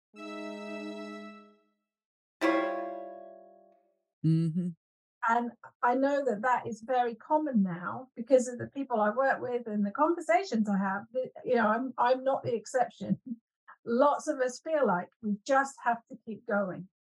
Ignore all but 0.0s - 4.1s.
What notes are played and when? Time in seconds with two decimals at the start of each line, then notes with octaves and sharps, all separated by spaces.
0.16 G#3 D#4 E5 E6
2.41 G3 E4 F4 C#5